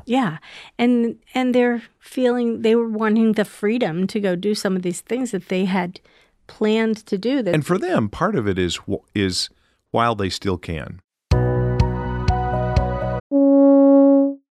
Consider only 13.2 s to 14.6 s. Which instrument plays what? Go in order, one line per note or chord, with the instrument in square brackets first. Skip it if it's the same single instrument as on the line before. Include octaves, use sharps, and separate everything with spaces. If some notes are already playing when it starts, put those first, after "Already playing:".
[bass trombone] C#4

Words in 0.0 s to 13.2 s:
yeah, and and they're feeling they were wanting the freedom to go do some of these things that they had planned to do. That And for them, part of it is is while they still can.